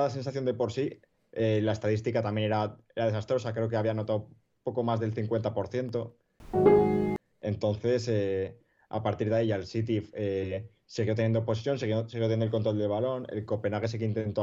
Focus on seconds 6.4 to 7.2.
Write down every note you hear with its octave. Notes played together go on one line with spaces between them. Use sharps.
G#2 D#3 F#3 F#4
G#4
F#4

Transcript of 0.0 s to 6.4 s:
la sensación de por sí, eh, la estadística también era, desastrosa, creo que había anotado poco más del 50%.